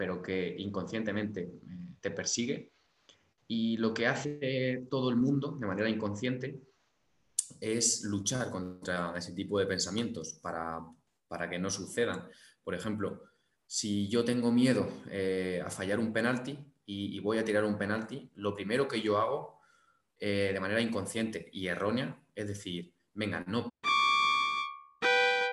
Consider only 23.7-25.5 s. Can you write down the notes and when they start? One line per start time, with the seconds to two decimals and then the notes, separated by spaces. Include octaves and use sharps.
23.84 C#6 D6
25.02 B4 G5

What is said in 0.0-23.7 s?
pero que inconscientemente eh, te persigue, y lo que hace todo el mundo de manera inconsciente es luchar contra ese tipo de pensamientos para, que no sucedan. Por ejemplo, si yo tengo miedo eh, a fallar un penalti y, voy a tirar un penalti, lo primero que yo hago eh, de manera inconsciente y errónea es decir, venga, no